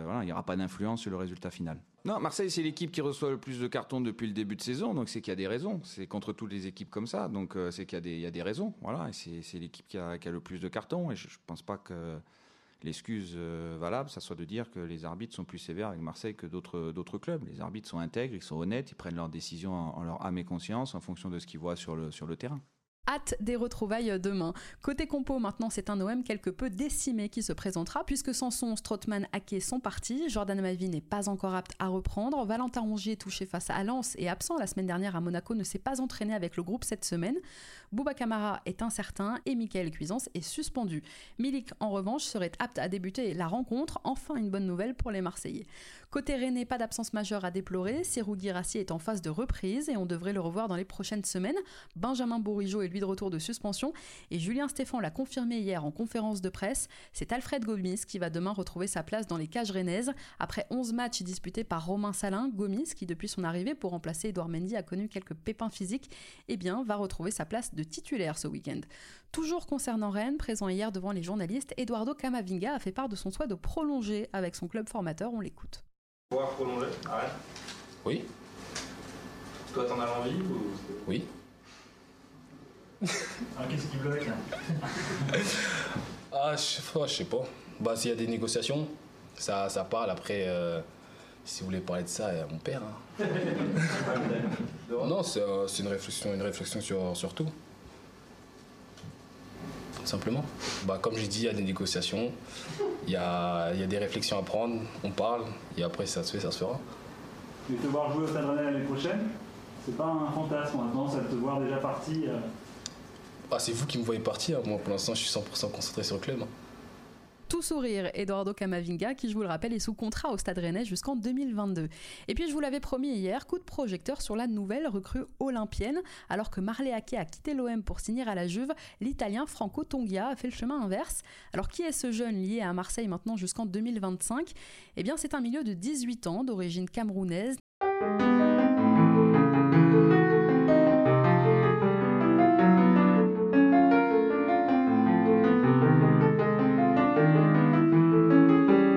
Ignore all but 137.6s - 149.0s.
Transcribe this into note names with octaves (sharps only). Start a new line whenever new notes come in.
G4
G#3
B3
D#4
C4
A2
E3
A3
C#3
C#3
E3
A3
F#4
A3
C4
D#4
C4
C3
F3
A3
G#4
G3
B3
E4
F4
F#3
B3
D4
A3
A3
C#4
F4
A#4
A3
D4
F4
C4
A2
F3
A3
B3
C3
D#3
G#3
A4
G#3
C4
F4
D4
D#3
G#3
B3
E4
E3
A3
C#4
G#4
G3